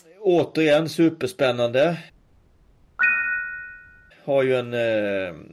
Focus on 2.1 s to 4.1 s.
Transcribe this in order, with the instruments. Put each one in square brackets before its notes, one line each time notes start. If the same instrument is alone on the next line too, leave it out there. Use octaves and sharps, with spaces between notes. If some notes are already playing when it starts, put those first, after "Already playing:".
[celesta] F6 F#6 A#6 D#7